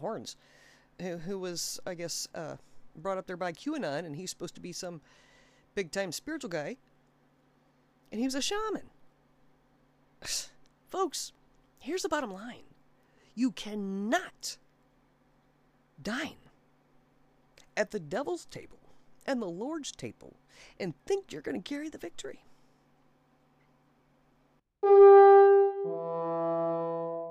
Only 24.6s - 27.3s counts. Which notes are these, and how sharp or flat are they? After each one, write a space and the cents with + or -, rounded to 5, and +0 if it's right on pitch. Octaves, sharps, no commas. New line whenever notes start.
G4 +20
E3 +15